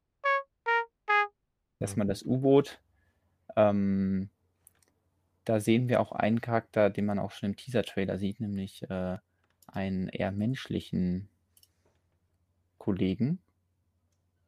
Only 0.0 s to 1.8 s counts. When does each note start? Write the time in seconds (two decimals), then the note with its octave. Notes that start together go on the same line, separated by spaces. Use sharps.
0.25 C#5
0.67 A#4
1.09 G#4